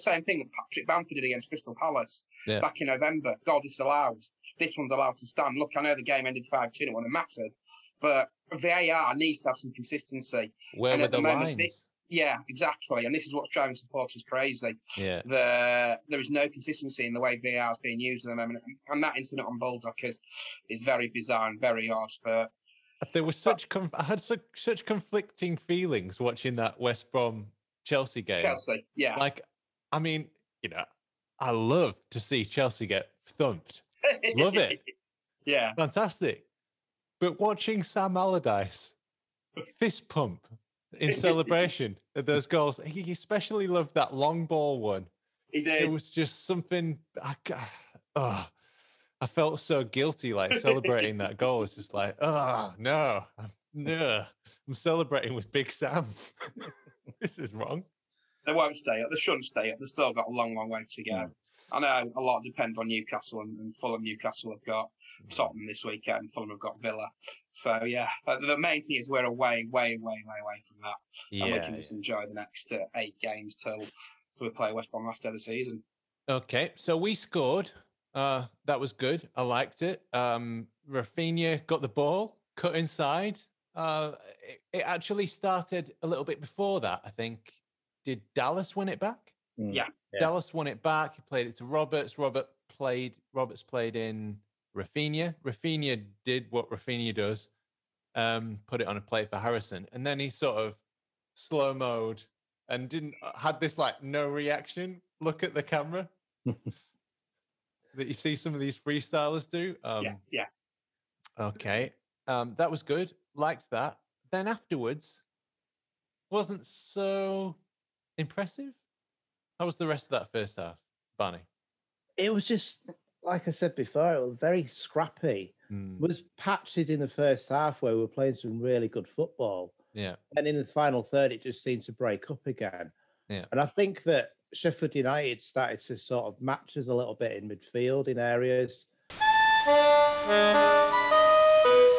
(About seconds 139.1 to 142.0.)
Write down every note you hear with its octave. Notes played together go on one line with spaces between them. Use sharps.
A5
D4
G#3
D4
B5
D#5
B4